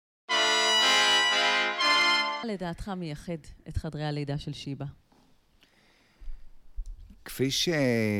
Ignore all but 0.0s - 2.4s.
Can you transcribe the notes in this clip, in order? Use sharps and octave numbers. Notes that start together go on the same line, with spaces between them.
A3 D4 F4 B5
G#3 C4 F4
G#3 C4 F4
A3 D4 F4 C6